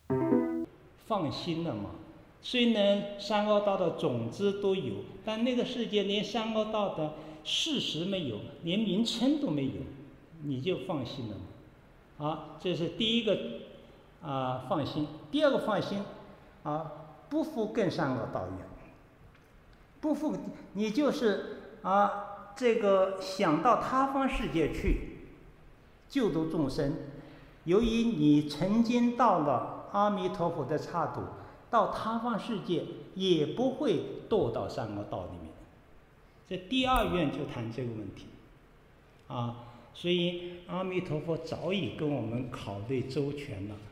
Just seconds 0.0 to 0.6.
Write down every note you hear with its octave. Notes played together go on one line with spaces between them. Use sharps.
C3
E4
B3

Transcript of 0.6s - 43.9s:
放心了嘛。虽然三恶道的种子都有，但那个世界连三恶道的事实没有，连名称都没有，你就放心了嘛。好，这是第一个啊、放心。第二个放心啊，不复更三恶道愿。不复，你就是啊，这个想到他方世界去救度众生。由于你曾经到了阿弥陀佛的刹土，到他方世界也不会堕到三恶道里面。这第二愿就谈这个问题，啊，所以阿弥陀佛早已跟我们考虑周全了，